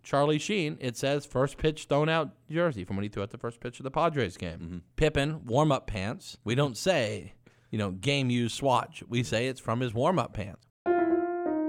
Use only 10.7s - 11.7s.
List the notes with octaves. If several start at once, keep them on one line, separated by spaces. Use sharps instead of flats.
F4
E4
F4
D#4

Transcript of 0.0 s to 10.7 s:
Charlie Sheen, it says first pitch thrown out jersey from when he threw out the first pitch of the Padres game. Mm-hmm. Pippen, warm up pants. We don't say, you know, game used swatch. We say it's from his warm up pants.